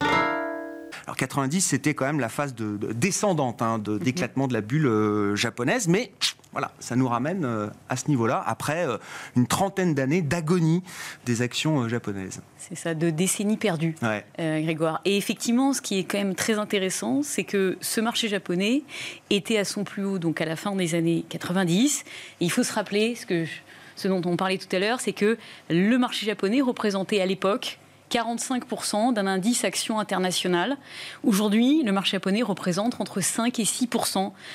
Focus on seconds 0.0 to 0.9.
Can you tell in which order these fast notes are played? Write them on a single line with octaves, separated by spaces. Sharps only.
D4 A#4 F5 E4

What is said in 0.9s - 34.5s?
Alors 90, c'était quand même la phase de, descendante hein, mhm. d'éclatement de, la bulle japonaise, mais voilà, ça nous ramène euh, à ce niveau-là, après euh, une trentaine d'années d'agonie des actions euh, japonaises. C'est ça, de décennies perdues, Grégoire. Et effectivement, ce qui est quand même très intéressant, c'est que ce marché japonais était à son plus haut, donc à la fin des années 90. Et il faut se rappeler, ce, que, ce dont on parlait tout à l'heure, c'est que le marché japonais représentait à l'époque 45% d'un indice action international. Aujourd'hui, le marché japonais représente entre 5 et 6%